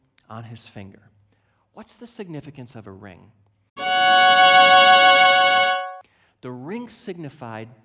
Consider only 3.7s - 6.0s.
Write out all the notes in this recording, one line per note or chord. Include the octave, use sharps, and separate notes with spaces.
C#5 F#5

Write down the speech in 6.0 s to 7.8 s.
The ring signified